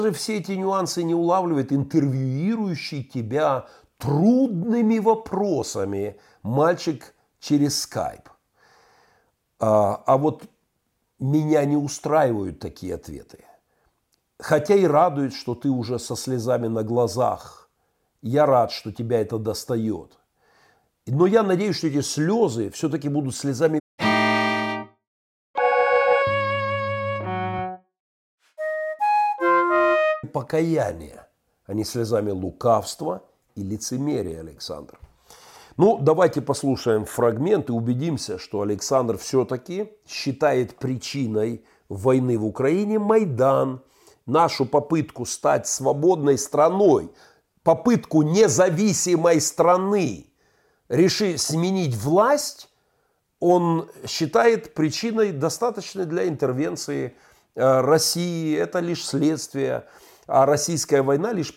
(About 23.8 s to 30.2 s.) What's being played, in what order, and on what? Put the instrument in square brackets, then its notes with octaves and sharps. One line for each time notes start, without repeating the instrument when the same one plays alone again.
[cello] A2 [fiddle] D#4 G4
[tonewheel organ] B4 F#5 G#5 [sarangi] C#5
[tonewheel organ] G#2
[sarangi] F#3
[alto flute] D#5
G#5
[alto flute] F4 [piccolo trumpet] C5
[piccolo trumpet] D#5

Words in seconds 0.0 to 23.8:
же, все эти нюансы не улавливает интервьюирующий тебя трудными вопросами мальчик через скайп. А, а вот меня не устраивают такие ответы. Хотя и радует, что ты уже со слезами на глазах. Я рад, что тебя это достает. Но я надеюсь, что эти слезы все-таки будут слезами